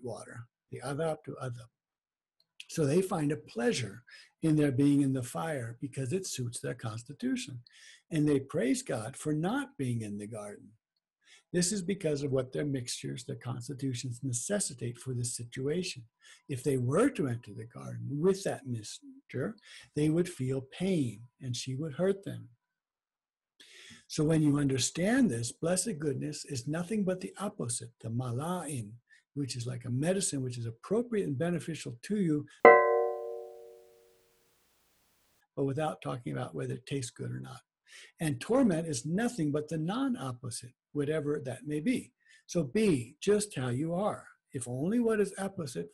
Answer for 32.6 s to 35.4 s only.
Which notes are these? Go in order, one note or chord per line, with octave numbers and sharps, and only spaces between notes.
F#4 A#4 C#5 D5 F5 F#5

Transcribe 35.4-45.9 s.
but without talking about whether it tastes good or not. And torment is nothing but the non apposite, whatever that may be. So be just how you are. If only what is apposite